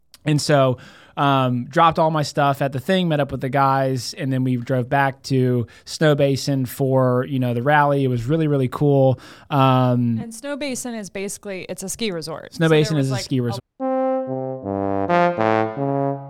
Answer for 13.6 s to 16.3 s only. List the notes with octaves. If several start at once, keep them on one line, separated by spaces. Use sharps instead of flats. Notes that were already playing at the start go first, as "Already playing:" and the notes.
C4
C3
G2
F3
A2
C#3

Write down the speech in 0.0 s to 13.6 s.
And so, um, dropped all my stuff at the thing, met up with the guys, and then we drove back to Snow Basin for you know the rally. It was really really cool. Um, And Snow Basin is basically it's a ski resort. Snow there Basin is a ski resort.